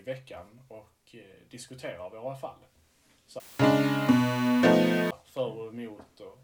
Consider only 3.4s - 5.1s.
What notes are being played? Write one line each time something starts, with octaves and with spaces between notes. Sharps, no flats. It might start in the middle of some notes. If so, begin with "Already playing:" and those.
C#3 G#3 D4
B2
F3 A3 B3 D#4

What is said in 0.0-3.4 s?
veckan och eh, diskuterar våra fall. Så